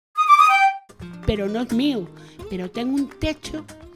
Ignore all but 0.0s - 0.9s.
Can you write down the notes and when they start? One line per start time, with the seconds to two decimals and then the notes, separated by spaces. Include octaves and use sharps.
0.16 D#6
0.27 D6
0.38 D#6
0.49 G5